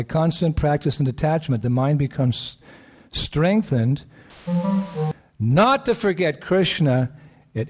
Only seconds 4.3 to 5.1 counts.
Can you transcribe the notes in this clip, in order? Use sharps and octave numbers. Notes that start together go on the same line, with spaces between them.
F3
G3
D#3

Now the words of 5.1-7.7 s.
not to forget Krishna at